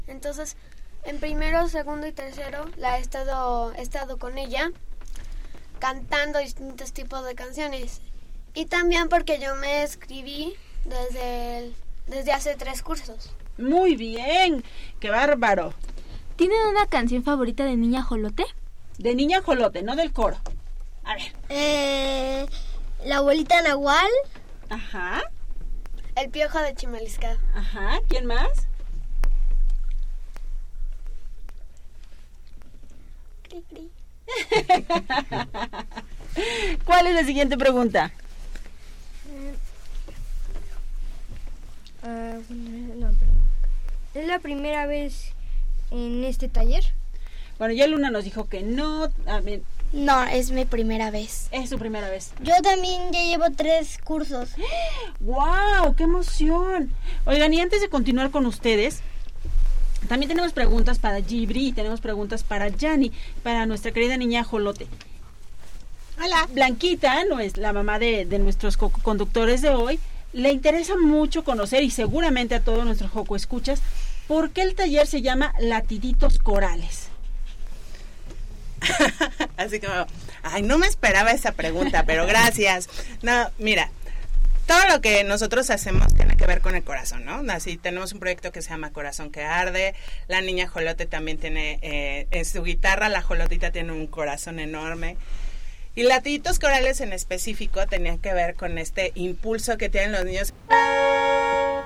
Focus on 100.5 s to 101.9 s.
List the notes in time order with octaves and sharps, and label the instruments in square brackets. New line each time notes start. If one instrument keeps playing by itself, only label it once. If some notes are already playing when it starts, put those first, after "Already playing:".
[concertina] C#4 [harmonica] A#4 [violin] C#5 [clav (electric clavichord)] A5 A#5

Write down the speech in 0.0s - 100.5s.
Entonces, en primero, segundo y tercero la he estado, he estado con ella cantando distintos tipos de canciones. Y también porque yo me escribí desde, el- desde hace tres cursos. Muy bien. ¡Qué bárbaro! ¿Tienen una canción favorita de Niña Jolote? De niña jolote, no del coro. A ver. Eh, la abuelita Nahual. Ajá. El piojo de Chimalisca. Ajá. ¿Quién más? Cri, cri. ¿Cuál es la siguiente pregunta? Eh, ah, es la primera vez en este taller. Bueno, ya Luna nos dijo que no. A No, es mi primera vez. es su primera vez. Yo también ya llevo tres cursos. ¡Wow! ¡Qué emoción! Oigan, y antes de continuar con ustedes, también tenemos preguntas para Gibri y tenemos preguntas para Yanni, para nuestra querida niña Jolote. Hola. Blanquita, no es la mamá de, de nuestros co- conductores de hoy, le interesa mucho conocer y seguramente a todos nuestros Joco escuchas por qué el taller se llama Latiditos Corales. Así como, ay, no me esperaba esa pregunta, pero gracias. No, mira, todo lo que nosotros hacemos tiene que ver con el corazón, ¿no? Así tenemos un proyecto que se llama Corazón que Arde. La niña Jolote también tiene, eh, en su guitarra, la Jolotita tiene un corazón enorme. Y latiditos corales en específico tenían que ver con este impulso que tienen los niños